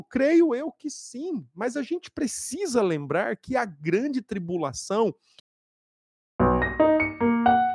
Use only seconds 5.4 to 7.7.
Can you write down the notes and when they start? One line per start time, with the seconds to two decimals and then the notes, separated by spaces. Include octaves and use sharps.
6.39 B1
6.62 A#6
6.80 D#4
7.00 C#7
7.20 A#3
7.46 F#5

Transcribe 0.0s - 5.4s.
Creio eu que sim. Mas a gente precisa lembrar que a grande tribulação